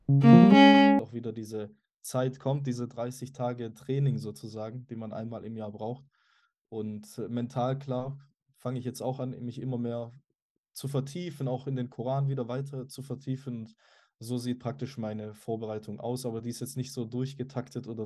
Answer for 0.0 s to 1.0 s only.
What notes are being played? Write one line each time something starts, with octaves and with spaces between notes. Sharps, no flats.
C#3
C#3 A#3
F3
G3
G#3 C#4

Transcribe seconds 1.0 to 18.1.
auch wieder diese Zeit kommt, diese 30 Tage Training sozusagen, die man einmal im Jahr braucht. Und äh, mental, klar, fange ich jetzt auch an, mich immer mehr zu vertiefen, auch in den Koran wieder weiter zu vertiefen. Und so sieht praktisch meine Vorbereitung aus, aber die ist jetzt nicht so durchgetaktet oder